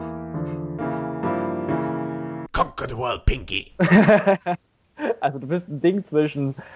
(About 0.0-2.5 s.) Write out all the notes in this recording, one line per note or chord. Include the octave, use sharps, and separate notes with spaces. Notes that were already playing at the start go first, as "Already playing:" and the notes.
Already playing: E2 E3 A#3
E2 D3 F3
C#3 E3 A#3
G2 F3 A#3 E4
C#3 E3 A#3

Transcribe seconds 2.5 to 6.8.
Conquer the world, Pinky. also du bist ein Ding zwischen